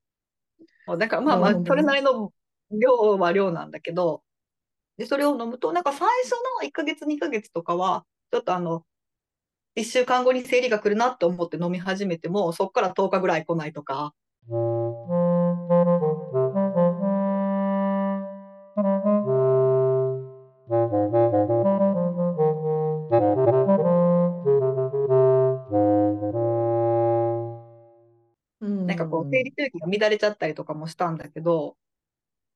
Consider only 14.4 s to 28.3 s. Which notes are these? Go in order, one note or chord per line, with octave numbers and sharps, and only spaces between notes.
A#2
F3
F3
F3
D#3
C3
G3
F3
G3
G#3
G3
G#3
C3
A#2
G#2
A#2
G#2
A#2
G3
G3
F3
F3
D#3
D#3
A#2
G#2
C3
A#2
C3
G3
D#3
F3
C#3
C3
C3
C#3
C3
G#2
G#2
A#2